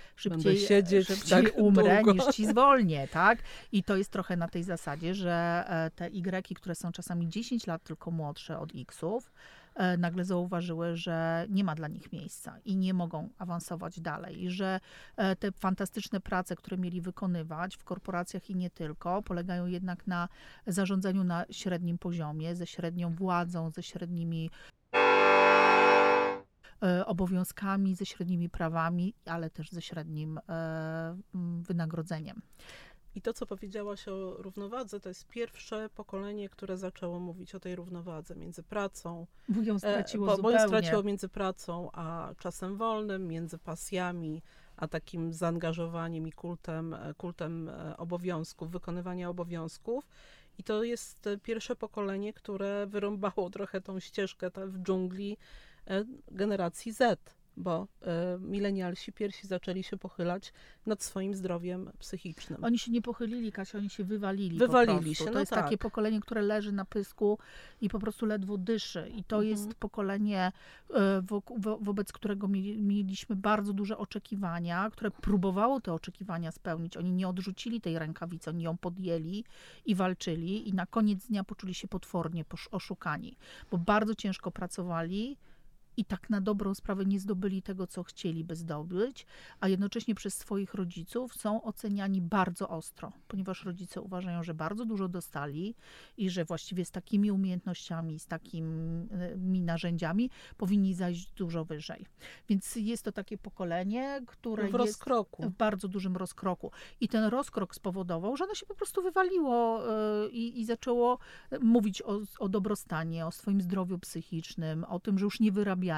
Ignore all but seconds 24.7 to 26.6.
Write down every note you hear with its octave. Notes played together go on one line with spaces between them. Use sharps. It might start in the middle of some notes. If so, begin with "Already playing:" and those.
G2 B2 D3 G3